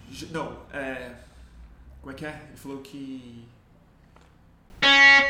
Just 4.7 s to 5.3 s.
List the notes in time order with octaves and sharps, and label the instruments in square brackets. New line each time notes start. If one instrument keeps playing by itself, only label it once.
[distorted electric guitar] C#4